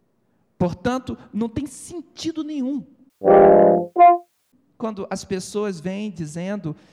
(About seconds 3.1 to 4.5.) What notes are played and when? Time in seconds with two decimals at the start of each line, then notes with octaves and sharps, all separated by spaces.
3.24 G2 F3 G#3 G4
3.98 F4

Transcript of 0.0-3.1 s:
Portanto, não tem sentido nenhum